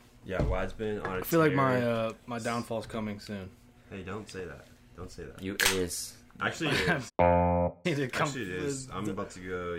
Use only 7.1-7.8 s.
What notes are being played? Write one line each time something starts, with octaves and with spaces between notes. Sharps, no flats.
F2